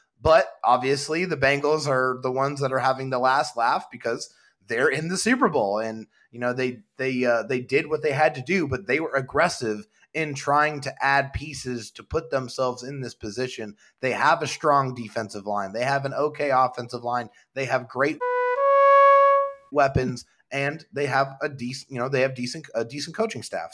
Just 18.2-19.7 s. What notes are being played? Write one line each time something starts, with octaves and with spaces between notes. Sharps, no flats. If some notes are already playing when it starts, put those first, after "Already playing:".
Already playing: B4
C#5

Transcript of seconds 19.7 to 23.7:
weapons, and they have a decent you know they have decent a decent coaching staff.